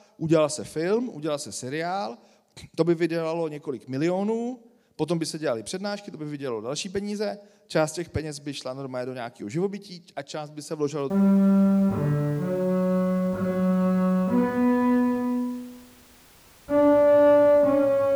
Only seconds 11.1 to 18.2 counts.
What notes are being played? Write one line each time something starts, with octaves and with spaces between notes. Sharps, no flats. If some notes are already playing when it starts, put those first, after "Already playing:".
Already playing: G3
D3
F#3
F#3
B3
D4
C#4